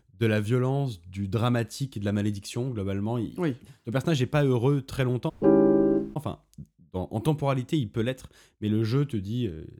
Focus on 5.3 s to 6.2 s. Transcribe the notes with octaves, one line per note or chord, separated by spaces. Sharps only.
D#3 G#3 C#4 E4 G4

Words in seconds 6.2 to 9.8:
Enfin, dans- en temporalité, il peut l'être, mais le jeu te dit euh,